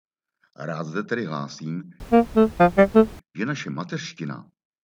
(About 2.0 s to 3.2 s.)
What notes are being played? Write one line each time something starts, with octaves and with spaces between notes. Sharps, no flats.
A#3
A3
F3
G3
A3